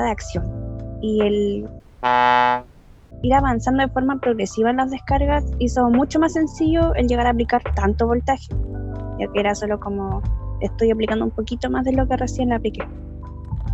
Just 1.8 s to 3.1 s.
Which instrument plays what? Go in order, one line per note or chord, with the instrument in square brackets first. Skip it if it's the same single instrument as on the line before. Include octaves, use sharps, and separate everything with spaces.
[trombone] B2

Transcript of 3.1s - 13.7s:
ir avanzando de forma progresiva en las descargas hizo mucho más sencillo el llegar a aplicar tanto voltaje, ya que era solo como estoy aplicando un poquito más de lo que recién apliqué.